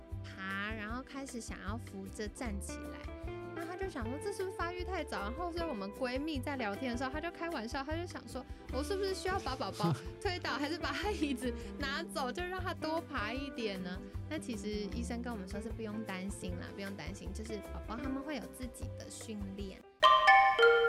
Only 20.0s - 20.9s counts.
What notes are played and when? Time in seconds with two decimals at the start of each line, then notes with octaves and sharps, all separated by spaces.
20.03 D#5 C6 D6
20.27 G5 A6 C#7
20.59 A#4 F6